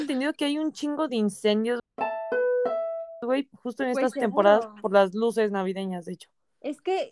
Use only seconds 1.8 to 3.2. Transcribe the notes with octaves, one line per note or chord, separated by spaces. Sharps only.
E5 A5
B4
E5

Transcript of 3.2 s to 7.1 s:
güey, justo en Güey, estas temporadas por las luces navideñas, de hecho. Es que